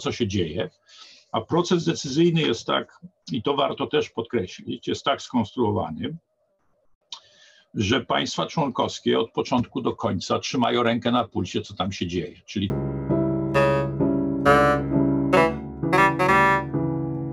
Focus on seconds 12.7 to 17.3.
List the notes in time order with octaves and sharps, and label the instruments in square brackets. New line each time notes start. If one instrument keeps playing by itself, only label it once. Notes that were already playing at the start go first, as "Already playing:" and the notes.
Already playing: [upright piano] C#2 C#3 G3 C#4 E4
C#3 G3 C#4 E4
[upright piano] C#2 [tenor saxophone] C#3
[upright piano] C#3 G3 C#4 E4
[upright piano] C#2 [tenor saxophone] D3
[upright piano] C#3 G3 C#4 E4
[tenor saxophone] F#3
[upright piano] D2 [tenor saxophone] E3
[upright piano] C#3 E3
[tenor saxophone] F#3
G3
F#3
[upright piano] D2 [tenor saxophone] G3
[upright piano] C#3 E3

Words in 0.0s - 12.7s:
co się dzieje, a proces decyzyjny jest tak, i to warto też podkreślić, jest tak skonstruowany, że państwa członkowskie od początku do końca trzymają rękę na pulsie, co tam się dzieje. Czyli